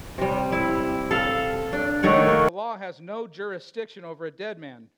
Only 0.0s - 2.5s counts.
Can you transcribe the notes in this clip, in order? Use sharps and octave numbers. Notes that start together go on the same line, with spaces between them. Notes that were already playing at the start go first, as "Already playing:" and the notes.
C3 G3
E4
A4 F5
D4
D#3 A3 C#5 F#5
A#3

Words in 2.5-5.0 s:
law has no jurisdiction over a dead man,